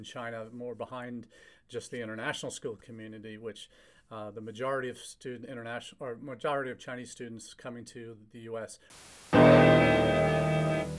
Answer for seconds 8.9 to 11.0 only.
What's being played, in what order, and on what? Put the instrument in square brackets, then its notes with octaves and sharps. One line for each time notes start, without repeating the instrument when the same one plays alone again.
[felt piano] D#1 B3 D4 [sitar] D#2 A2